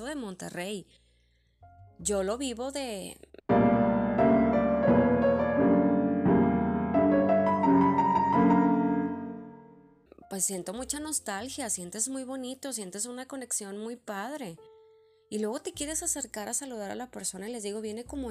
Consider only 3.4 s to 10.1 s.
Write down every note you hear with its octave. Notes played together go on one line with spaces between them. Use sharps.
C#2 B2 G3 A#3 D5
D2 C#3 G3 A#3 E5
D5
C#5
E2 B2 A#3 B4
C#5
B4
C#5
D5
F#2 D3 G3 A#3
E2 C#3 G3 A#3
G2 D3 G3 E5
C#5
E5
B5
F#2 C#3 G3 A#5
B5
A#5
A#5
F#2 D3 A#3 B5
A#5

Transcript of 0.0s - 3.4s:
de Monterrey. Yo lo vivo de,